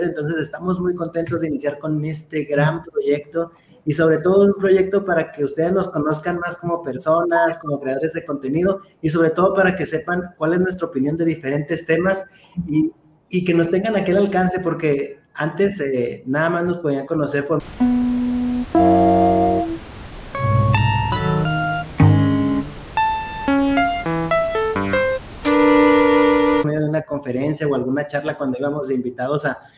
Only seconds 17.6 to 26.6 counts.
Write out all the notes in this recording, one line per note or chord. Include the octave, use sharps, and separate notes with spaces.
B3
F#2 E4 F5
C2 G#2 B2 C#5
A5 A#5
D#3 F#3 A4 B5
F5
G#2 D3 D#3 G#3 C#4
A5
C#4
F5
E3
E5
A4
G2
C5
D4 A#4 B4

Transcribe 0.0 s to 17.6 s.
Entonces estamos muy contentos de iniciar con este gran proyecto y sobre todo un proyecto para que ustedes nos conozcan más como personas, como creadores de contenido y sobre todo para que sepan cuál es nuestra opinión de diferentes temas y, y que nos tengan aquel alcance porque antes eh, nada más nos podían conocer por